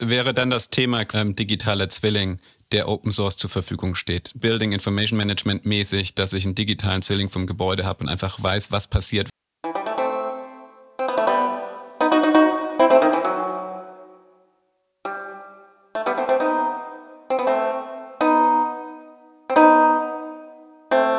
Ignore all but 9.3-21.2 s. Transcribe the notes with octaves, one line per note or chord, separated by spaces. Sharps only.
E3
G3
A3
A3 C4
C4
B3
A3
G3 B3
B3 D#4
D#4 F#4
D#4 F#4
D#4 F#4
C4 E4
A3 C4
D#3
E3
F#3
G3
A3
G3 B3
A3 C4
A3 C4
B3 D#4
C4
B3
A3 C4
B3 D#4
C4
B3 D#4
A3 C4